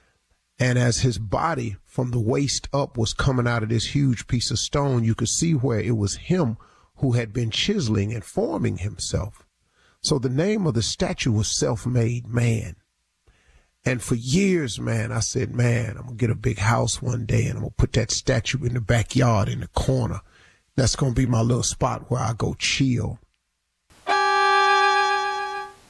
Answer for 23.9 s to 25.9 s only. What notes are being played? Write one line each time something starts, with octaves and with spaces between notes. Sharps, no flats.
G4 G#5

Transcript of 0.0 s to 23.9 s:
and as his body from the waist up was coming out of this huge piece of stone you could see where it was him who had been chiseling and forming himself so the name of the statue was self-made man and for years, man, I said, man, I'm gonna get a big house one day and I'm gonna put that statue in the backyard in the corner. That's gonna be my little spot where I go chill.